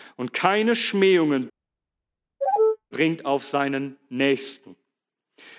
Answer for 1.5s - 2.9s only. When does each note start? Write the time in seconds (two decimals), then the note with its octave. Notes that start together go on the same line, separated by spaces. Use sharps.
2.41 C#5
2.46 G5
2.52 G#5
2.57 A4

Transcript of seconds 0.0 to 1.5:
und keine Schmähungen